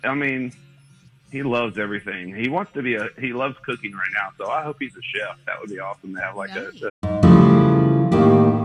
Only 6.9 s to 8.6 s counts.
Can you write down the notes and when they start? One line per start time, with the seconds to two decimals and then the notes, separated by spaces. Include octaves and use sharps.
7.03 G#2
7.23 C#3 E3 F3 G3 A3 B3
8.12 A2 D#3 A#3 G4